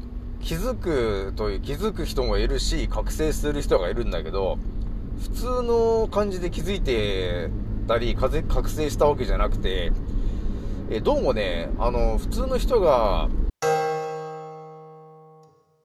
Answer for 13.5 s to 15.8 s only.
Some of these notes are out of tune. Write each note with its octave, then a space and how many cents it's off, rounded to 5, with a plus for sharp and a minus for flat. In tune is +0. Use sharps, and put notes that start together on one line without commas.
D#3 +15 C5 +30 E5 +5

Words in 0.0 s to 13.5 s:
気づくという、気づく人もいるし、覚醒する人がいるんだけど、普通の感じで気づいてたり、風覚醒したわけじゃなくて、えーどうもね、あの、普通の人が、